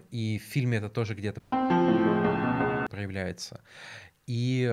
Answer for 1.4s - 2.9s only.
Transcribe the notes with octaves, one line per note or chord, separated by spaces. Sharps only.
C4
F3
A2
G#3
C#2
B2
C#2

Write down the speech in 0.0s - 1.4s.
и в фильме это тоже где-то